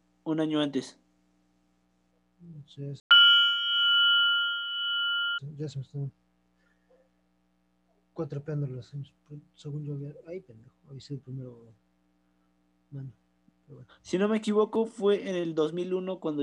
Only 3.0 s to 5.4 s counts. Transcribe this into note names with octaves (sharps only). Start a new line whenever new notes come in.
F6 F#7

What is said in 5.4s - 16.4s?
ya se me están cuatrapeando los años. Por- Según yo había. Ay, pendejo. Había sido primero Manu. Pero bueno. Si no me equivoco, fue en el 2001 cuando